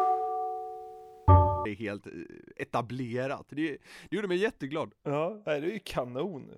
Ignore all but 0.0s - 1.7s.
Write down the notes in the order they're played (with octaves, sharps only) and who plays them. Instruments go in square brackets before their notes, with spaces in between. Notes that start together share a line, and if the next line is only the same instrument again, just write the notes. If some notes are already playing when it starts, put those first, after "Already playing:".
Already playing: [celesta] F#4 A4 F#5 D6
[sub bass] F#2 [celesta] F#4 D5 A5 D6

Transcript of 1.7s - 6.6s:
är helt eh, etablerat. Det, det gjorde mig jätteglad. Ja, det är ju kanon.